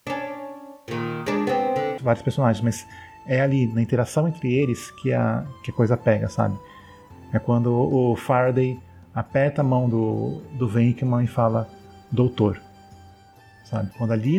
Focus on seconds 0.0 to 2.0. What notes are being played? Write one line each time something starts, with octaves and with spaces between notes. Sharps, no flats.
C#4 D4
A#2 D#3
G#3 D4
B3 C4
D3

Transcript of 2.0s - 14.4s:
vários personagens, mas é ali na interação entre eles que a que a coisa pega, sabe? É quando o Faraday aperta a mão do do Venkman e fala doutor sabe? Quando ali